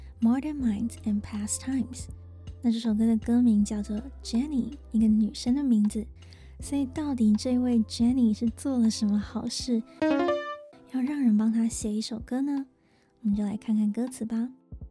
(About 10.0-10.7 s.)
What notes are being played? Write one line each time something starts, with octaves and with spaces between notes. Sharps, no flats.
D#4
C#4
F4
D5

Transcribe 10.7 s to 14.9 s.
要让人帮她写一首歌呢？我们就来看看歌词吧。